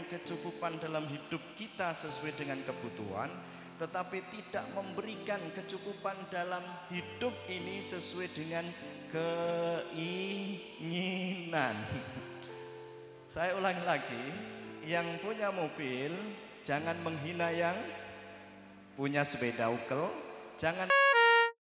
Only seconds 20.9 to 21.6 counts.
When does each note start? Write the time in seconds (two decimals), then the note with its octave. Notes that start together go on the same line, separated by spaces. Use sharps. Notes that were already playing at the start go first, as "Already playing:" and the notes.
Already playing: C#5
21.14 A#4